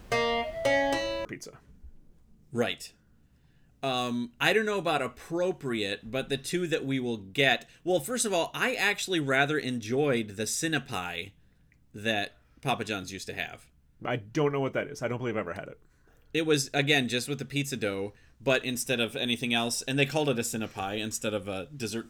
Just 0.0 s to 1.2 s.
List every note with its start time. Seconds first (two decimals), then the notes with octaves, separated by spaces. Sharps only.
0.11 A#3 D#5
0.42 D#5
0.52 E5
0.65 C#4
0.92 E4 C#5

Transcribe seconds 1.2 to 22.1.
pizza. right. Um, I don't know about appropriate, but the two that we will get. Well, first of all, I actually rather enjoyed the Cinnapie that Papa John's used to have. I don't know what that is. I don't believe I've ever had it. It was again just with the pizza dough, but instead of anything else, and they called it a Cinnapie instead of a dessert